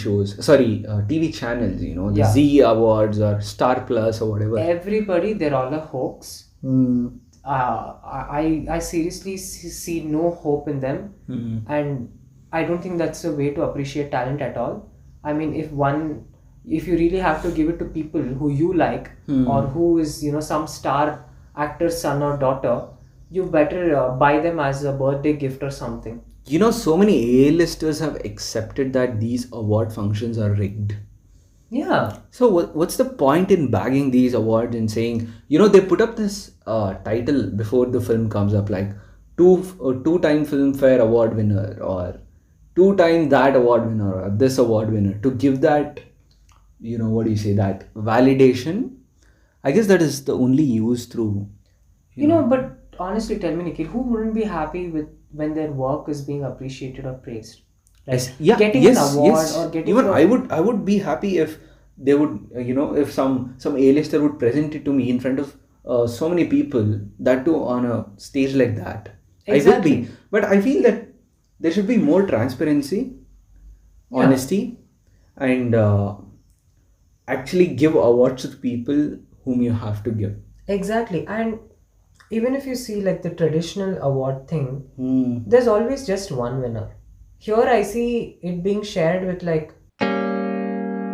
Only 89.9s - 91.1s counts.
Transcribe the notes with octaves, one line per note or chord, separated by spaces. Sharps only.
G3 A#3 C#4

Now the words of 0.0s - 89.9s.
shows, sorry, uh, TV channels, you know, the Yeah. Zee Awards or Star Plus or whatever. everybody they're all a hoax Hmm. Uh, I, I seriously see, no hope in them Hmm. and i don't think that's a way to appreciate talent at all i mean if one if you really have to give it to people who you like Hmm. or who is you know some star actor's son or daughter you better uh, buy them as a birthday gift or something You know, so many A-listers have accepted that these award functions are rigged. Yeah So what, what's the point in bagging these awards and saying, you know, they put up this uh, title before the film comes up, like two uh, two-time Filmfare Award winner or two-time that award winner or this award winner to give that, you know, what do you say, that validation. I guess that is the only use through. you know but honestly tell me nikhil who wouldn't be happy with when their work is being appreciated or praised Yes, yeah, getting yes, an award yes. or getting even a- I would I would be happy if they would you know if some some A-lister would present it to me in front of uh, so many people that too on a stage like that. Exactly. I would be, but I feel that there should be more transparency, Yeah. honesty, and uh, actually give awards to people whom you have to give. Exactly. And even if you see like the traditional award thing, Hmm. there's always just one winner. Here I see it being shared with like